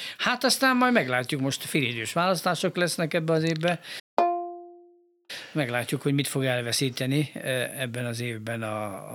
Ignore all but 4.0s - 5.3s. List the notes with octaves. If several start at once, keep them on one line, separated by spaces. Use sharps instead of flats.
F4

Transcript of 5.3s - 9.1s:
meglátjuk, hogy mit fog elveszíteni eh, ebben az évben a,